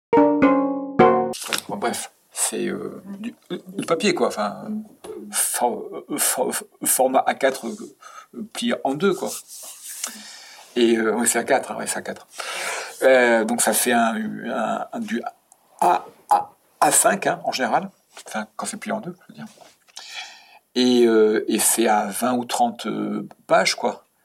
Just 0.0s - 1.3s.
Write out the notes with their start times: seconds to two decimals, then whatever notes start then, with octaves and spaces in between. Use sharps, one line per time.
0.13 D4 A#4
0.42 C#4 C5
0.99 A#3 F#4 C5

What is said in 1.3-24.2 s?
Bref, c'est euh, du, du papier quoi. Enfin, for- format A4 euh, plié en deux quoi. Et euh, c'est A4, hein, c'est A4. Euh, donc ça fait un, du A, A, A5 hein, en général. Enfin, quand c'est plié en deux, je veux dire. Et, euh, et c'est à 20 ou 30 euh, pages, quoi.